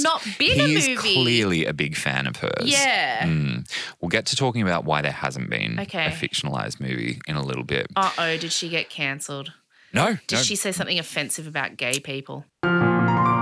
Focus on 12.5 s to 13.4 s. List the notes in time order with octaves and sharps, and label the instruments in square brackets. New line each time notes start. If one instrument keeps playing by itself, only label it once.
[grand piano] F3 F6
A#2
A#2
A#5
A#2 C6
D6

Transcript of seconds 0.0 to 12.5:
not been a He's movie. clearly a big fan of hers. yeah. Mm. We'll get to talking about why there hasn't been Okay. a fictionalized movie in a little bit. Uh oh, did she get cancelled? No, Did no, she say something offensive about gay people?